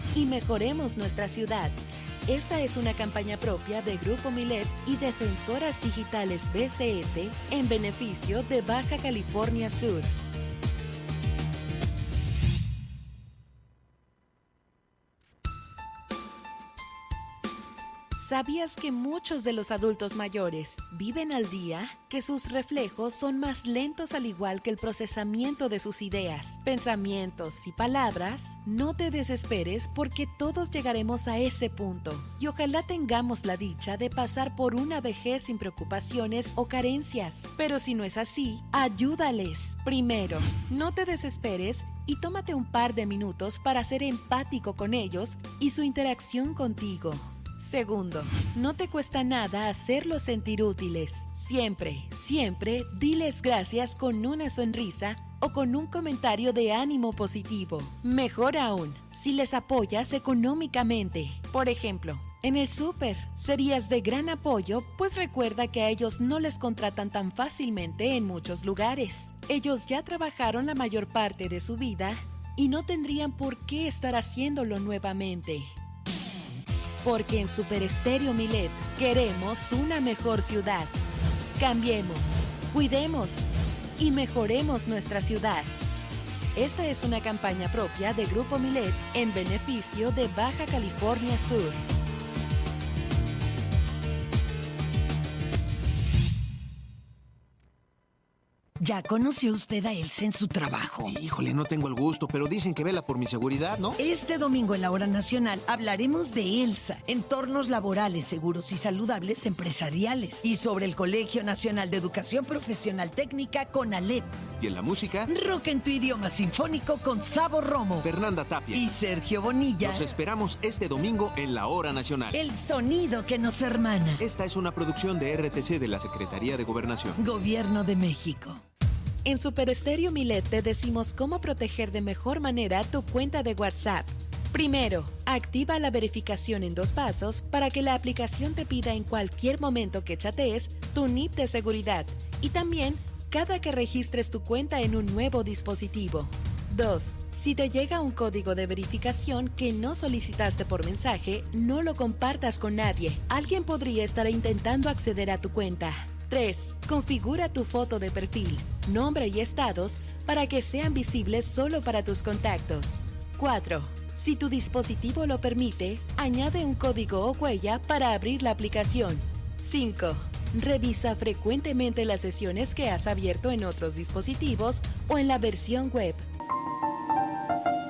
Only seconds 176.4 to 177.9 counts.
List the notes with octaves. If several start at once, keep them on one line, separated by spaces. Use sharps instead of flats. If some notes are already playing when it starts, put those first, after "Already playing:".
Already playing: A#5
C6
A#5
A5
A5
G5
F5
F5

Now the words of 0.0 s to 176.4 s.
y mejoremos nuestra ciudad. Esta es una campaña propia de Grupo Milet y Defensoras Digitales BCS en beneficio de Baja California Sur. ¿Sabías que muchos de los adultos mayores viven al día? Que sus reflejos son más lentos al igual que el procesamiento de sus ideas, pensamientos y palabras. No te desesperes porque todos llegaremos a ese punto y ojalá tengamos la dicha de pasar por una vejez sin preocupaciones o carencias. Pero si no es así, ayúdales. Primero, no te desesperes y tómate un par de minutos para ser empático con ellos y su interacción contigo. Segundo, no te cuesta nada hacerlos sentir útiles. Siempre, siempre diles gracias con una sonrisa o con un comentario de ánimo positivo. Mejor aún, si les apoyas económicamente. Por ejemplo, en el súper serías de gran apoyo, pues recuerda que a ellos no les contratan tan fácilmente en muchos lugares. Ellos ya trabajaron la mayor parte de su vida y no tendrían por qué estar haciéndolo nuevamente. Porque en Super Estéreo Milet queremos una mejor ciudad. Cambiemos, cuidemos y mejoremos nuestra ciudad. Esta es una campaña propia de Grupo Milet en beneficio de Baja California Sur. ¿Ya conoció usted a Elsa en su trabajo? Híjole, no tengo el gusto, pero dicen que vela por mi seguridad, ¿no? Este domingo en la hora nacional hablaremos de Elsa, entornos laborales seguros y saludables empresariales y sobre el Colegio Nacional de Educación Profesional Técnica con Alep. ¿Y en la música? Rock en tu idioma sinfónico con Sabo Romo. Fernanda Tapia. Y Sergio Bonilla. Los esperamos este domingo en la hora nacional. El sonido que nos hermana. Esta es una producción de RTC de la Secretaría de Gobernación. Gobierno de México. En Super Estéreo Milet te decimos cómo proteger de mejor manera tu cuenta de WhatsApp. Primero, activa la verificación en dos pasos para que la aplicación te pida en cualquier momento que chatees tu NIP de seguridad y también cada que registres tu cuenta en un nuevo dispositivo. 2. Si te llega un código de verificación que no solicitaste por mensaje, no lo compartas con nadie. Alguien podría estar intentando acceder a tu cuenta. 3. Configura tu foto de perfil, nombre y estados para que sean visibles solo para tus contactos. 4. Si tu dispositivo lo permite, añade un código o huella para abrir la aplicación. 5. Revisa frecuentemente las sesiones que has abierto en otros dispositivos o en la versión web.